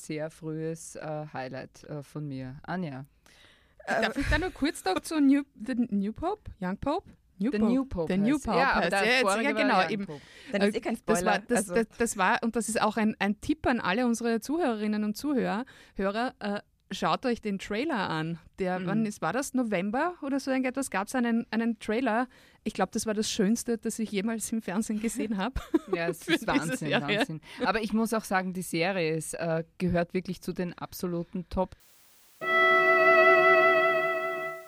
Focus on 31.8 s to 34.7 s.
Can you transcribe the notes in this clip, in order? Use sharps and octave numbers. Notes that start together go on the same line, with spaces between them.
F#4 E5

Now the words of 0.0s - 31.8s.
sehr frühes äh, Highlight äh, von mir. Anja. Darf ich da nur kurz noch zu New, the New Pope? Young Pope? New der Pope. New Pope. Der New Pope. Ja, der ja, jetzt, ja, genau. Eben. Dann ist eh kein Spoiler. Das war, das, also. das, das, war, und das ist auch ein, ein Tipp an alle unsere Zuhörerinnen und Zuhörer, Hörer, äh, schaut euch den Trailer an. Der, mhm. wann ist, war das? November oder so irgendetwas? Gab es einen, einen Trailer? Ich glaube, das war das Schönste, das ich jemals im Fernsehen gesehen habe. ja, es ist Wahnsinn, Wahnsinn. Aber ich muss auch sagen, die Serie ist, äh, gehört wirklich zu den absoluten Top,